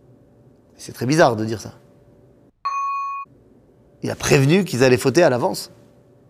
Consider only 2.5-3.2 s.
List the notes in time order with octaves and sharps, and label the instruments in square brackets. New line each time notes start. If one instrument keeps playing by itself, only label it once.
[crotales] C#6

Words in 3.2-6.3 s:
Il a prévenu qu'ils allaient fauter à l'avance.